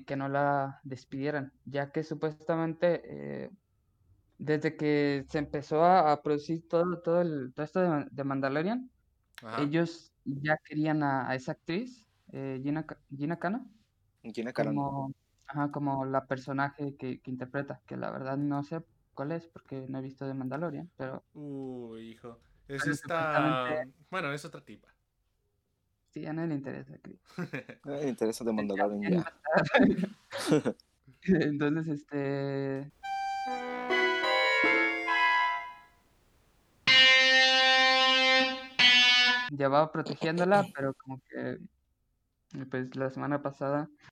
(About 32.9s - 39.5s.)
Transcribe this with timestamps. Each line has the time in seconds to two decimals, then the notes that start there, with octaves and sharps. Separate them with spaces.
33.04 G5
33.47 B3
33.90 E4 F#4 F#5 G#5 B5
34.23 A#4 C5 C#5 D#5 G5 B5
34.64 E4 A4 F5 C7
35.07 C5 E5 G#5 B5
36.88 C4
38.80 B3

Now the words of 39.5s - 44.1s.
ya va protegiéndola, pero como que, pues la semana pasada